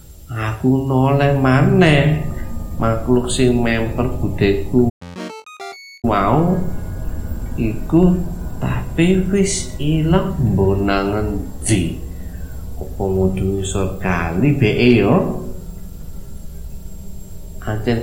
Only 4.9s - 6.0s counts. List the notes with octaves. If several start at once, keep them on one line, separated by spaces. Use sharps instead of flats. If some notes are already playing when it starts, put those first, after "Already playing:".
F2
F#3 A#3 D#4
A4
D#6
G4 F5
C#7